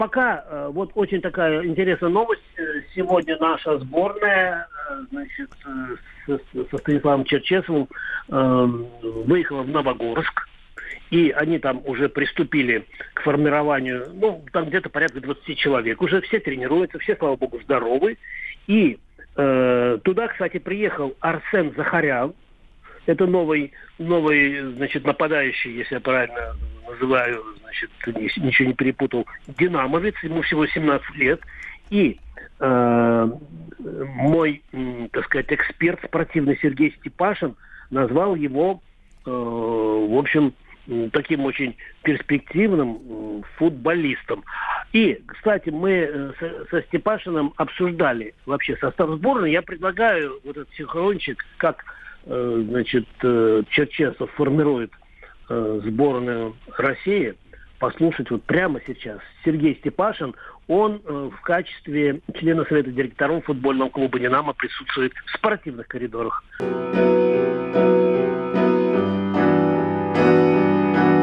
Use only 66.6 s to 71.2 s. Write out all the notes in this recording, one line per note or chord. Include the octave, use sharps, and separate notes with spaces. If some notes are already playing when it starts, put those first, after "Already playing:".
Already playing: C3 F#3 B3 E4 B4
F#3 B3 E4 B4
C3
F#3 B3 E4 B4
C3
F#3 B3 E4 B4
G2
E3 B3 D4 F#4
G2
E3 B3 D4 F#4
G2
E3 B3 D4 F#4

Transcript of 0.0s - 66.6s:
пока, э, вот очень такая интересная новость. Э, Сегодня наша сборная, э, значит, э, со, со Станиславом Черчесовым э, выехала в Новогорск. И они там уже приступили к формированию, ну, там где-то порядка 20 человек. Уже все тренируются, все, слава богу, здоровы. И э, туда, кстати, приехал Арсен Захарян, это новый, новый, значит, нападающий, если я правильно называю, значит, ни- ничего не перепутал, динамовец, ему всего 17 лет. И э, мой, так сказать, эксперт спортивный Сергей Степашин назвал его, э, в общем, таким очень перспективным футболистом. И, кстати, мы э, со, Степашиным обсуждали вообще состав сборной. Я предлагаю вот этот синхрончик, как э, значит, э, Черчесов формирует сборную России, послушать вот прямо сейчас. Сергей Степашин, он в качестве члена Совета директоров футбольного клуба «Динамо» присутствует в спортивных коридорах